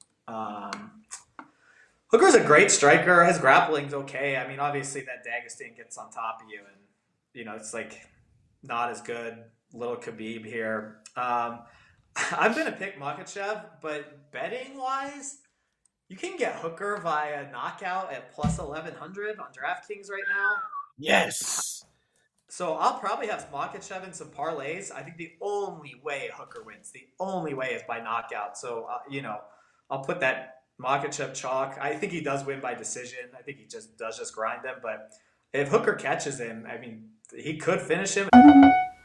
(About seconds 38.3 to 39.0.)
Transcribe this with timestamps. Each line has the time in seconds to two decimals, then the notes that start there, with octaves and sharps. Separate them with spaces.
38.33 B3 F#5
38.43 D4
38.48 F#5
38.53 C#4
38.63 F#5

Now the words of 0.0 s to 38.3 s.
Um, Hooker's a great striker. His grappling's okay. I mean, obviously that Dagestan gets on top of you, and you know it's like not as good. Little Khabib here. Um, I'm gonna pick Makhachev, but betting wise, you can get Hooker via knockout at plus eleven hundred on DraftKings right now. Yes. So I'll probably have Makhachev in some parlays. I think the only way Hooker wins, the only way is by knockout. So uh, you know, I'll put that Makhachev chalk. I think he does win by decision. I think he just does just grind him. But if Hooker catches him, I mean, he could finish him.